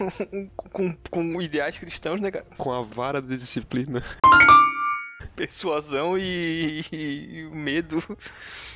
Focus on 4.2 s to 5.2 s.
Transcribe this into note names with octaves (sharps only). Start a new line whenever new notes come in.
C6
F6
C#7
D6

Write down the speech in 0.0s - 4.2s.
com, com ideais cristãos, né, cara? Com a vara da disciplina.